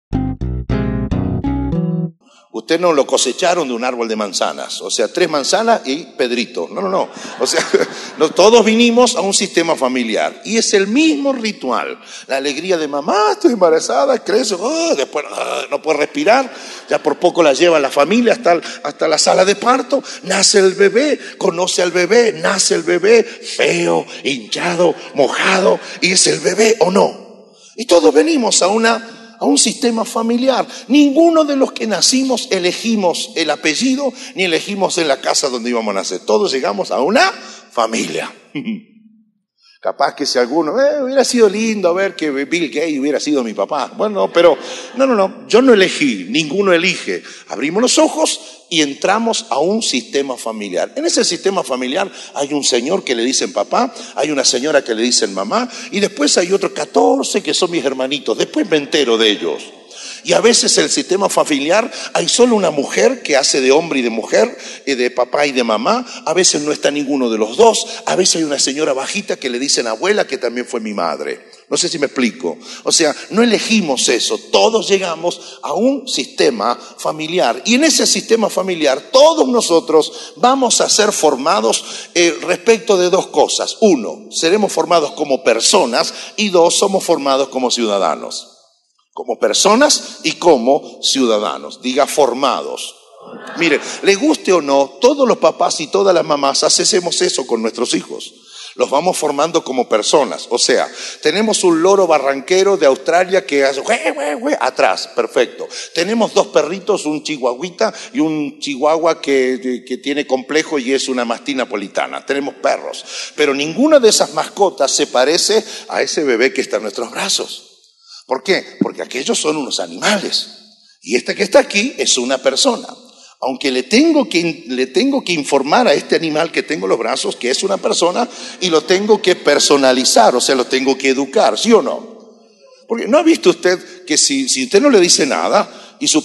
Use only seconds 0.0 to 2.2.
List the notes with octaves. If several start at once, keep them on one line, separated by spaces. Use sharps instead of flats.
G1 C4
B1
A#1 C3 G#3
D#1 F#2 B2
B1 C#4
E3 F#3